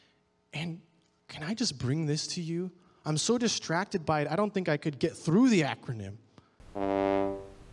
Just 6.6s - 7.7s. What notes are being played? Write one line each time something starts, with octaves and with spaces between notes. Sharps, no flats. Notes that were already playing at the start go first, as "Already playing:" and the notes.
G2